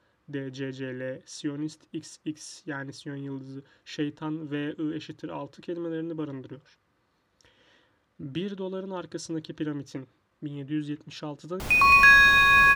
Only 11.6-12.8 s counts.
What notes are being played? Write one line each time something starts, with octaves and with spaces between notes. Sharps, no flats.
D#7
C#6
D#7
G#6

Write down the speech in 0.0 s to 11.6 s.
DCCL, Siyonist XX yani Siyon yıldızı, şeytan ve I eşittir 6 kelimelerini barındırıyor. 1 doların arkasındaki piramitin 1776'dan